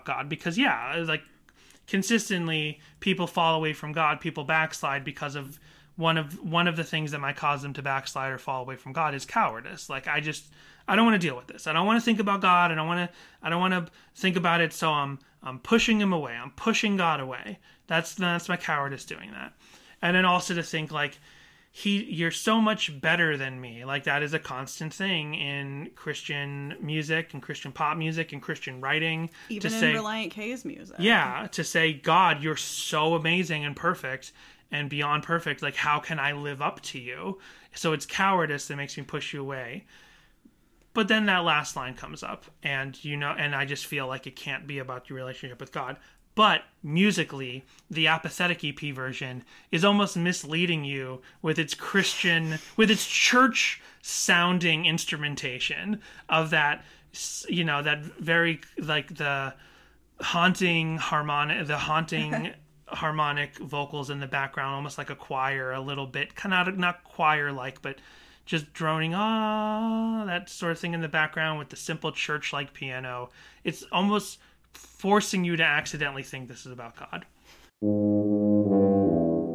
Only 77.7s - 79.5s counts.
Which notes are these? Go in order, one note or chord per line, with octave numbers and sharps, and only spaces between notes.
G#2
G#2
G2
E2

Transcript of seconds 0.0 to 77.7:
God because, yeah, like consistently people fall away from God, people backslide because of one of one of the things that might cause them to backslide or fall away from God is cowardice. Like I just I don't want to deal with this. I don't want to think about God. I don't want to I don't want to think about it. So I'm I'm pushing him away. I'm pushing God away. That's that's my cowardice doing that. And then also to think like he you're so much better than me. Like that is a constant thing in christian music and christian pop music and christian writing Even to in say Relient K's music. yeah to say god you're so amazing and perfect and beyond perfect. Like how can i live up to you? So it's cowardice that makes me push you away. But then that last line comes up and you know and i just feel like it can't be about your relationship with god but musically the apathetic ep version is almost misleading you with its christian with its church sounding instrumentation of that you know that very like the haunting harmonic the haunting harmonic vocals in the background almost like a choir a little bit kind of not choir like but just droning ah that sort of thing in the background with the simple church like piano. It's almost forcing you to accidentally think this is about god.